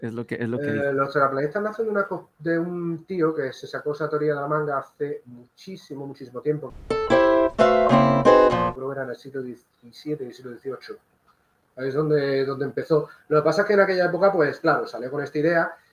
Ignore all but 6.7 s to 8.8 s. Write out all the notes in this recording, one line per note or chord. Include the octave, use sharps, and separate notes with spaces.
A4
E4 G4 C5 E5
A3 F#4 B4 C5 E5 F5
C#3 A#3 C4 E4
C4 D#4 F#4 G#4 B4 C5
E2 A#2 F3